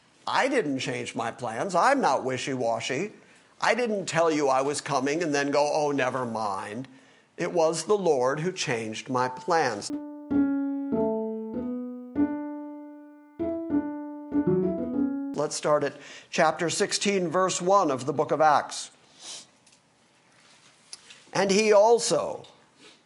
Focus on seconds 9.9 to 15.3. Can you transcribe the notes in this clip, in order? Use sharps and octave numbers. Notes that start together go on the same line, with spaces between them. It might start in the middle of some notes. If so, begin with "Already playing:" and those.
Already playing: D4
C#4
A3
B3
D4
E4
D4
D4
F#3
E4
B3
C#4